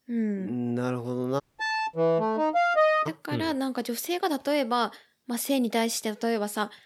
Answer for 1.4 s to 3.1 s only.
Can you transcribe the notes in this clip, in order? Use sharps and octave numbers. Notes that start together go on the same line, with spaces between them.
A5
E3
A3
D#4
F5
D#5